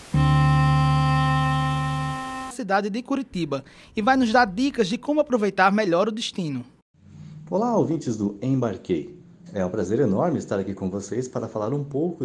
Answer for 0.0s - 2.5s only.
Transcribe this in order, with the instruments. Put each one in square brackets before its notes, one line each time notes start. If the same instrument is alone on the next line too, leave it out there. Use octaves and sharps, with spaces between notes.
[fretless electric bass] D2 [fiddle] C4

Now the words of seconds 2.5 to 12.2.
cidade de Curitiba e vai nos dar dicas de como aproveitar melhor o destino. Olá, ouvintes do Embarquei. É um prazer enorme estar aqui com vocês para falar um pouco